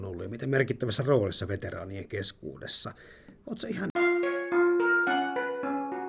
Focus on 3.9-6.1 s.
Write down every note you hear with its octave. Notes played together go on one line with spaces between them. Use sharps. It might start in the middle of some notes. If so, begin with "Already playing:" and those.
F4 F5
C#5
F4
A#4
C#4 F#5
B4
C#4
F#4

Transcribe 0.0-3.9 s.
ollut ja miten merkittävässä roolissa veteraanien keskuudessa. Oletko ihan